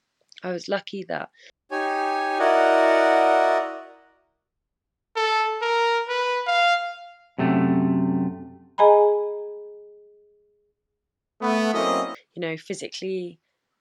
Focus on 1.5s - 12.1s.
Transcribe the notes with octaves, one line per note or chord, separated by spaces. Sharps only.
D#4 G4 C#5 G#5
E4 F#4 A#4 D5 D#5 F#5
A4
A#4
B4
F5
F#2 C3 A3
G#4 D#5 G#5 A#5 B5
A3 B3
F#3 A#3 C4 C#4 E4 D#5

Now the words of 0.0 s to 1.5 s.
I was lucky that